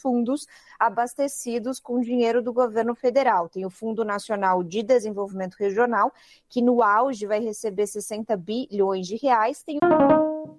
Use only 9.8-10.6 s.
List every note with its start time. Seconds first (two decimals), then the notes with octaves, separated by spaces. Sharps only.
9.82 F4
9.91 D#4
10.00 C#4
10.10 D#4